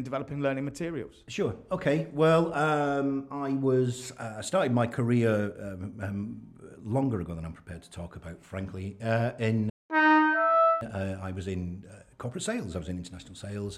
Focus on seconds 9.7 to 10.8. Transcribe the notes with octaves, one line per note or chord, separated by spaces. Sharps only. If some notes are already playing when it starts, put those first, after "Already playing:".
D#4
E5